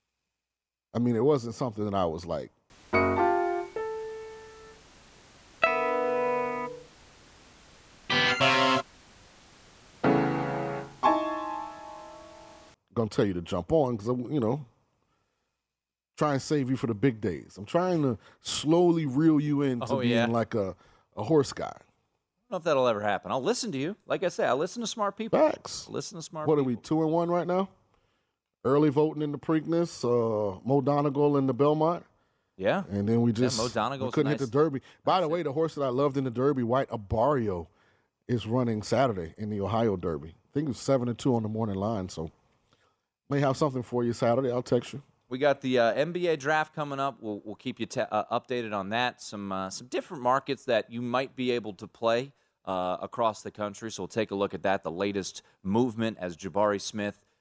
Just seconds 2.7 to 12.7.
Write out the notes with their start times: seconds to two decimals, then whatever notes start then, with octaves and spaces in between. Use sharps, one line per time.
2.93 F#1 F#4 A#4 E5 D#6 C#7
3.16 F4 G4 A5
3.76 A4
5.64 D3 B3 A#4 B4 E5
8.10 B3 G4 B6
8.27 F6 C7
8.41 C3 C#5 E5 F5
10.04 C2 C#3 E3 A3 B3
11.03 D#4 E4 G#5 A5 C6 C#6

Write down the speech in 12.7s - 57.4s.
gonna tell you to jump on because you know. Try and save you for the big days. I'm trying to slowly reel you into Oh, being yeah? like a, a horse guy. I don't know if that'll ever happen. I'll listen to you. Like I say, I listen to smart people. Facts. Listen to smart people. What are we two and one right now? Early voting in the Preakness, uh, Mo Donegal in the Belmont, Yeah. and then we just Mo we couldn't nice. hit the Derby. By the way, the horse that I loved in the Derby, White Abarrio, is running Saturday in the Ohio Derby. I think it was seven and two on the morning line, so may have something for you Saturday. I'll text you. We got the uh, NBA draft coming up. We'll, we'll keep you te- uh, updated on that. Some uh, some different markets that you might be able to play uh, across the country. So we'll take a look at that. The latest movement as Jabari Smith.